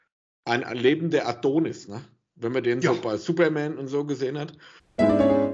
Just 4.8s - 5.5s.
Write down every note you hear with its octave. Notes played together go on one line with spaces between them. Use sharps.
G#2 G#3 B3 E4 E5
D4 D5
C#4 C#5
G#4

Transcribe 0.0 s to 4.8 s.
ein, ein lebender Adonis, ne? Wenn man den ja. so bei Superman und so gesehen hat,